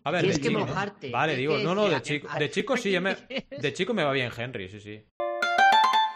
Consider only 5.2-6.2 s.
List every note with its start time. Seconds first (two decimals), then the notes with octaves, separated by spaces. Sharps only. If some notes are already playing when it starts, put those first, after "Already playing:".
Already playing: F4 D5
5.42 F5
5.58 G5
5.72 A5
5.84 C6
5.93 A5